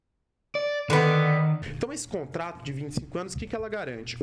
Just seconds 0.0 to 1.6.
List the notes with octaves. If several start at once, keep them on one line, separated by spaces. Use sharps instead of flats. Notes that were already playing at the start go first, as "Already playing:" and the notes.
D5
D3 D#3 B3